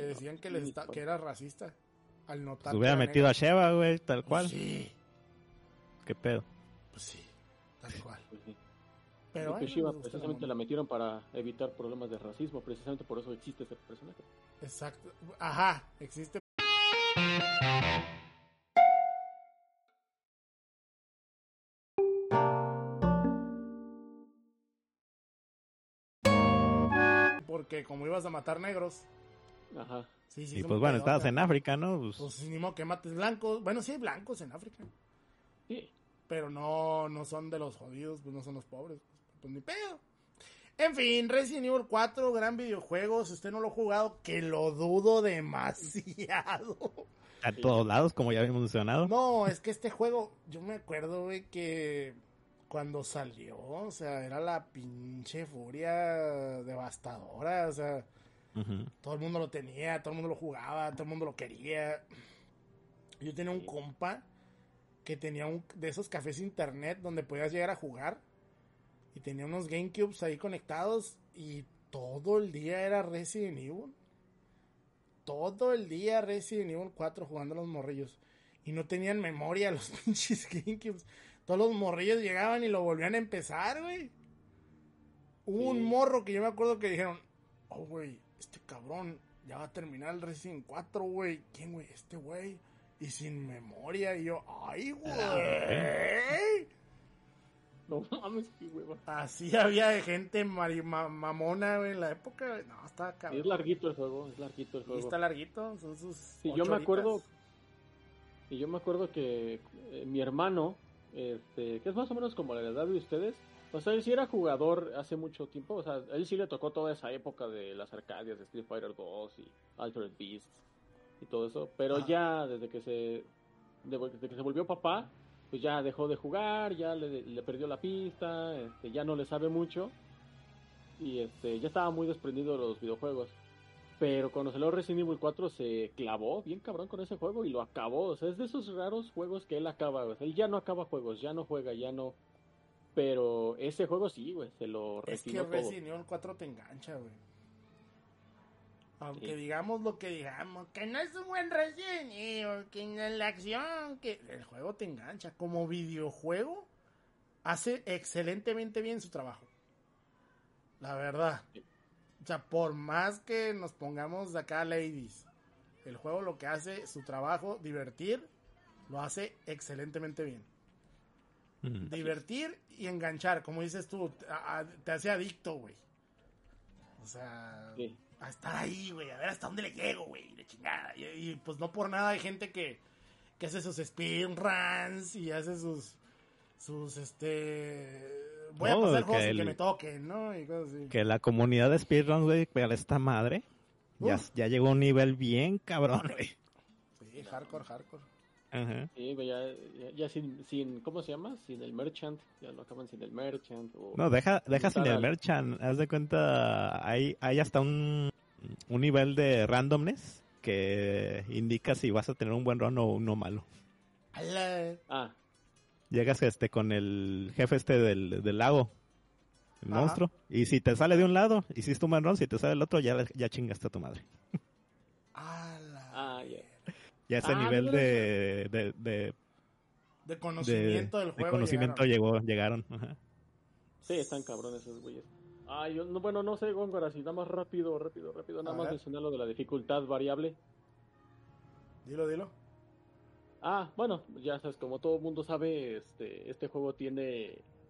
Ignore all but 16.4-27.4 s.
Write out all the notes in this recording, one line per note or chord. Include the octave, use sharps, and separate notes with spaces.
G#4
A#4
F3
F5
C3
E2
F5 F#5
G4
C3 A#3 D4
C2 F3 D4 C#5
A#3 C#4
D#2 G#2 A#3 C#5
D4 F#4 G#5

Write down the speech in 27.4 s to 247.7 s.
porque como ibas a matar negros. Ajá. Sí, sí. Y pues bueno, estabas en África, ¿no? Pues... pues ni modo que mates blancos. Bueno, sí hay blancos en África. Sí. Pero no, no son de los jodidos, pues no son los pobres. Pues ni pedo. En fin, Resident Evil 4, gran videojuego. Si usted no lo ha jugado, que lo dudo demasiado. A todos lados, como ya habíamos mencionado. No, es que este juego, yo me acuerdo, güey, que cuando salió, o sea, era la pinche furia devastadora, o sea, todo el mundo lo tenía, todo el mundo lo jugaba, todo el mundo lo quería. Yo tenía un compa que tenía un de esos cafés internet donde podías llegar a jugar y tenía unos GameCubes ahí conectados y todo el día era Resident Evil todo el día Resident Evil 4 jugando a los morrillos. Y no tenían memoria los pinches GameCubes. Todos los morrillos llegaban y lo volvían a empezar, güey. Hubo un morro que yo me acuerdo que dijeron, oh, güey, este cabrón ya va a terminar el Resident 4, güey. ¿Quién, güey? Este güey. Y sin memoria. Y yo, ay, güey. No mames, qué hueva. Así había gente mamona, en la época. No, estaba cabrón. Es larguito el juego, es larguito el juego. Y está larguito, son sus. Sí, yo me acuerdo. Y yo me acuerdo que eh, mi hermano, este, que es más o menos como la edad de ustedes, o sea, él sí era jugador hace mucho tiempo, o sea, él sí le tocó toda esa época de las arcadias de Street Fighter 2 y Altered Beasts y todo eso, pero ya desde que se desde que se volvió papá, pues ya dejó de jugar, ya le, perdió la pista, este, ya no le sabe mucho y este, ya estaba muy desprendido de los videojuegos. Pero cuando salió Resident Evil 4 se clavó bien cabrón con ese juego y lo acabó. O sea, es de esos raros juegos que él acaba. él ya no acaba juegos, ya no juega, ya no. Pero ese juego sí, güey, se lo Es que Resident Evil 4 te engancha, güey. Aunque digamos lo que digamos, que no es un buen Resident Evil, que en la acción, que el juego te engancha. Como videojuego, hace excelentemente bien su trabajo. La verdad. O sea, por más que nos pongamos acá ladies, el juego lo que hace, su trabajo, divertir, lo hace excelentemente bien. Divertir y enganchar, como dices tú, te hace adicto, güey. O sea, a estar ahí, güey, a ver hasta dónde le llego, güey, de chingada. Y, pues no por nada hay gente que, que hace sus speedruns y hace sus, sus, este... Voy a pasar juegos que, que me toquen, ¿no? Y cosas así. Que la comunidad de speedruns, güey, pega esta madre. Ya, ya llegó a un nivel bien cabrón, güey. Sí, hardcore, hardcore. Ajá. Sí, ya, ya, sin, sin, ¿cómo se llama? Sin el merchant, ya lo acaban sin el merchant. no, deja, deja sin el merchant, haz de cuenta, hay, hay hasta un, un nivel de randomness que indica si vas a tener un buen run o uno malo. Ah. Llegas este con el jefe este del, del lago, el monstruo, y si te sale de un lado, hiciste un buen run, si te sale del otro, ya, ya chingaste a tu madre. Ah, ya. Ya ese ah, nivel de, de, de, conocimiento del juego. De conocimiento llegaron. llegó, llegaron. Ajá. Sí, están cabrones esos güeyes. Ah, yo, no, bueno, no sé, Góngora, si nada más rápido, rápido, rápido, nada más mencionar lo de la dificultad variable. Dilo, dilo. Ah, bueno, ya sabes, como todo el mundo sabe, este, este juego tiene